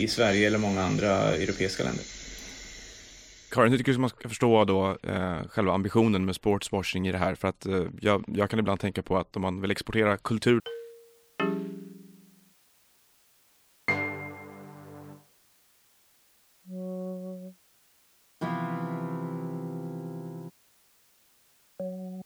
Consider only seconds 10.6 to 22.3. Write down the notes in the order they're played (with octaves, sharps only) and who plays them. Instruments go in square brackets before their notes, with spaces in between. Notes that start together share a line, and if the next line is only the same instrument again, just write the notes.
[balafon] A#4
F3 G3 C#4 E4 G4 G#4
[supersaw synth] G2 D3 [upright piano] C7
[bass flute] F#3
[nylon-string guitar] C3 E3 F3 B3
[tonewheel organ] F#3